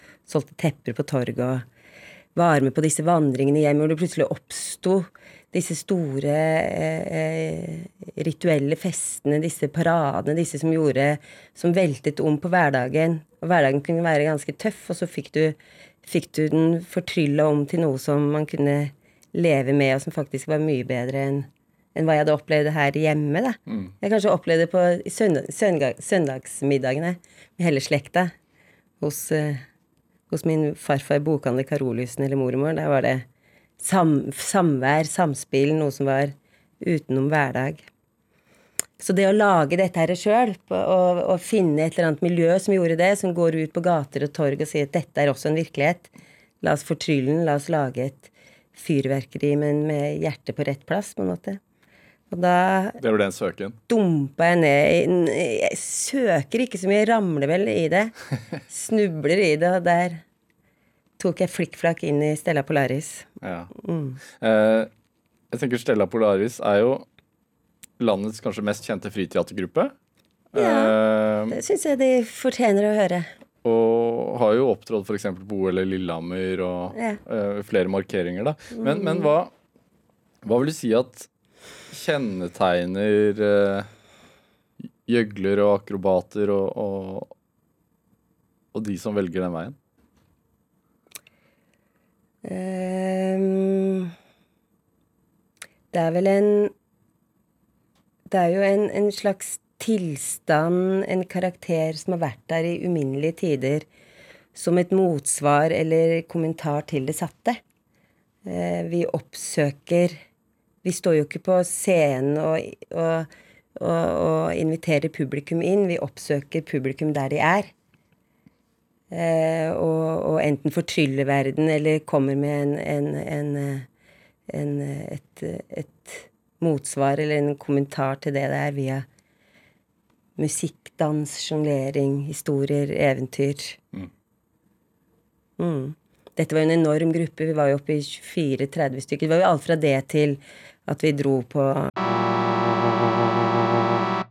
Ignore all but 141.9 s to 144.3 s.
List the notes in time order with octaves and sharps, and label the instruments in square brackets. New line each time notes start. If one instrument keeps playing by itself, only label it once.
[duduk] A#2 [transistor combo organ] F#3 G3 E4